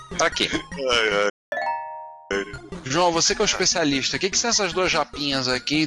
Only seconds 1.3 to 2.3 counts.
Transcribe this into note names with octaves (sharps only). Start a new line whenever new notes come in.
D#5 F5 G5 A#5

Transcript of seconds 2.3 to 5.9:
ai. João, você que é o especialista, o que, que são essas duas japinhas aqui e